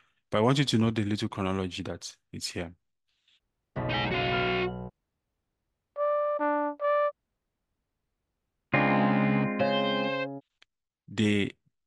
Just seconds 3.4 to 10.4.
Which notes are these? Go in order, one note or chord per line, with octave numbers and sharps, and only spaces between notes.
F#1 B1 B6
D#4 G#5
F#4 F5
B3 F6 E7
D5
D4
D5
C#2 G#3 C4 D4 F4
C#3 C5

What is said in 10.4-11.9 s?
The